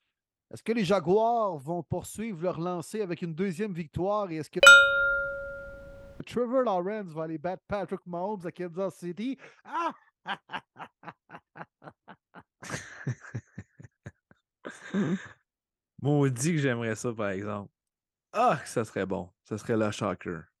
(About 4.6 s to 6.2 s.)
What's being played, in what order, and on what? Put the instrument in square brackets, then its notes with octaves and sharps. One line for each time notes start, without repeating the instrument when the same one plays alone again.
[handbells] C#5 F6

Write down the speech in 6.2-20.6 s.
Trevor Lawrence va aller battre Patrick Mahomes à Kansas City? Ah! Maudit que j'aimerais ça, par exemple. Ah, que ça serait bon. Ça serait le shocker.